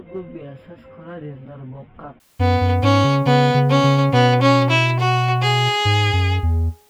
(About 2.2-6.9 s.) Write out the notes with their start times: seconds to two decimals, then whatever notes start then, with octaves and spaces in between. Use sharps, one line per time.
2.39 F#2 B3
2.61 F#2
2.82 G#2 C#4
3.04 C#3
3.26 C#3 B3
3.54 C#3
3.70 C#4
3.84 C#3
4.13 B2 B3
4.42 C#4
4.70 E4
4.99 F#4
5.42 G#4
5.85 G#2
6.13 F#2
6.43 E2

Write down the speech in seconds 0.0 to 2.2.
gue biasa sekolah diantar bokap